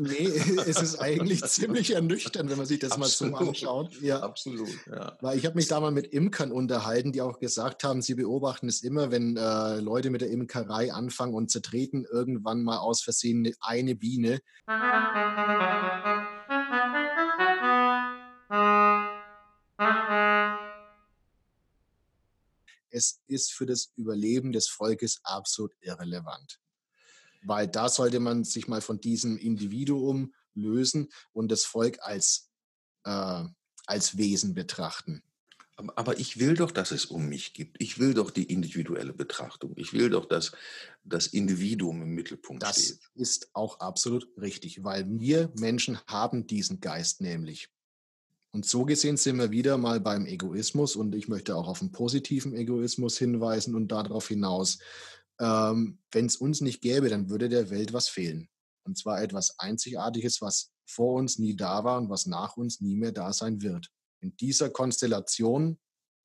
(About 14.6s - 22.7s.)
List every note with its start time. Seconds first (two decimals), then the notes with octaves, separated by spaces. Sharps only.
14.69 A3
14.81 B3
14.92 A3
15.15 G#3
15.37 G#3
15.48 G#3
15.59 F#3
15.70 G#3
15.82 F#3
16.04 G#3
16.50 C#4
16.72 B3
16.94 D4
17.17 E4
17.39 F#4
17.62 B3
18.52 G#3
19.80 G#3
19.86 A3
20.08 G#3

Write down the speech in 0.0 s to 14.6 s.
Nee, es ist eigentlich ziemlich ernüchternd, wenn man sich das Absolut. mal so anschaut. Ja. Absolut, ja. Weil ich habe mich da mal mit Imkern unterhalten, die auch gesagt haben, sie beobachten es immer, wenn äh, Leute mit der Imkerei anfangen und zertreten irgendwann mal aus Versehen eine Biene.